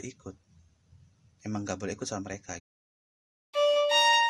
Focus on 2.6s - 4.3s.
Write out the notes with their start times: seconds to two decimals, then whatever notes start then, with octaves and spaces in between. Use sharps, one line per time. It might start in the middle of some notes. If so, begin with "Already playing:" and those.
3.55 D5
3.91 A#5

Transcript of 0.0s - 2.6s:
ikut. Emang nggak boleh ikut sama mereka